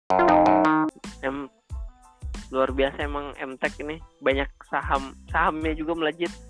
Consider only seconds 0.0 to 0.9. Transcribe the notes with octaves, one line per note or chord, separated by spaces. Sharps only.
F#2
F4
F2 D#4
F#2
D#3